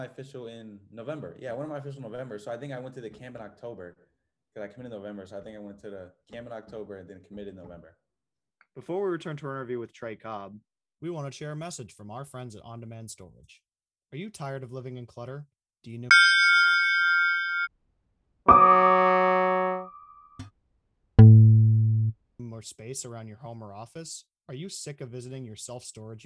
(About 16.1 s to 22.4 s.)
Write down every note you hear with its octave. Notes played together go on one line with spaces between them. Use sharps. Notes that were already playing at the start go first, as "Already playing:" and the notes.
F6 G6 C#7
F#3 D6 D#6
A2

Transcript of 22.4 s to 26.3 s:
more space around your home or office? Are you sick of visiting your self storage